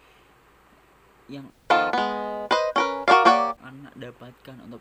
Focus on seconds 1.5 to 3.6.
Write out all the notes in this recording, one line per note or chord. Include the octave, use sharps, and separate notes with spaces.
D#3 F3 B3 F4 A4
G#3 B3
B4 C5 D#5
C#4 A#4 B4
F#4 A#4 C#5 D5 F5
A#3 G4 C#5 D5 F#5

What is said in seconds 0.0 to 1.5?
yang